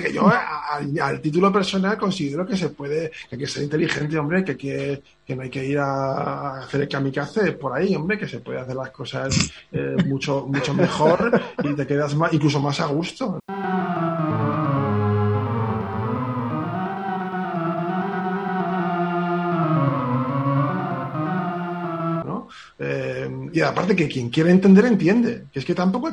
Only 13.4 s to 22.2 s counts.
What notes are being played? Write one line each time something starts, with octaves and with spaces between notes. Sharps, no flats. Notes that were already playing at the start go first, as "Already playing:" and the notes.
G3
F#3
F3
E3
D#3
A2
D3
D#3
C#3
G#2
C3
A#2
A2
G2
G2
A2
B2
C3
B2
A#2
D#3
F3
F#3
G3
G3
F#3
F#3
F#3
F3
E3
F3
F3
F#3
G3
F#3
F#3
G3
F#3
F3
F#3
F3
E3
D#3
C#3
C3
B2
C3
C#3
C#3
D3
F#3
F3
C3
D#3
F#3
F3
E3
E3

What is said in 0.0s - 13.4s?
que yo al, al título personal considero que se puede, que hay que ser inteligente, hombre, que, que, que no hay que ir a hacer el kamikaze por ahí, hombre, que se puede hacer las cosas eh, mucho, mucho mejor y te quedas más, incluso más a gusto,